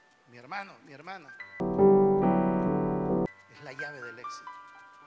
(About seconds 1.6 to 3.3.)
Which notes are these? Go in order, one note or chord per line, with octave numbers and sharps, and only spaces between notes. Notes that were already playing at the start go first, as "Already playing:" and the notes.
Already playing: D3 F#3 B3 E4 G4
D3 G3
F#3 B3 E4 G4
D3
F#3 B3 E4 G4